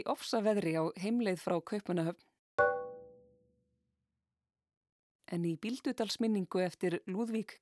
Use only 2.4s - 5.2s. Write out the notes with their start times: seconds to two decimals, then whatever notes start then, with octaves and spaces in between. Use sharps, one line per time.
2.59 B4 D5 G5 C#6 F#6